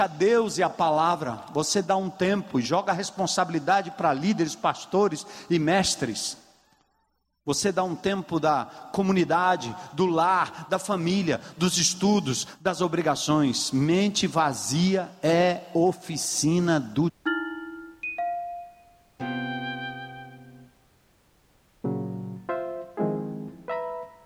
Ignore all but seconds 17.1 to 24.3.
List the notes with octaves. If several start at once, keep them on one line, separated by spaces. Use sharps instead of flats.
D#4 E4 F6 A6 F#7
D#7
F5
C3 B3 F4 G5
A#2 C#3 F#3
F4 C5 E5
D#3 F3 G#3 C4 E4 G#4
B4 E5 A#5 B5